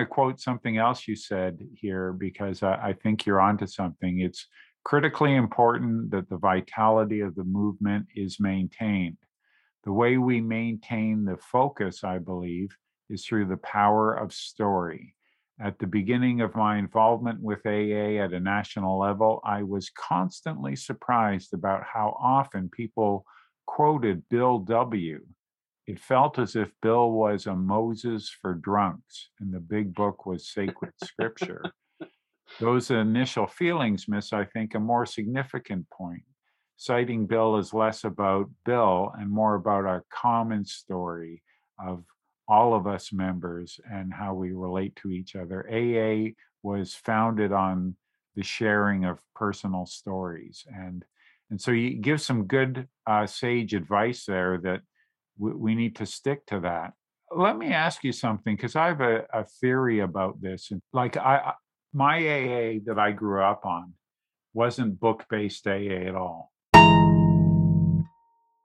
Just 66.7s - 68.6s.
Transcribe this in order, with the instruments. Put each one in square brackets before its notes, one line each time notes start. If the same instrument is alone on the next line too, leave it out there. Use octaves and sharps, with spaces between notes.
[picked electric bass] G1 E3 G#3 [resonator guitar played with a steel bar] A#5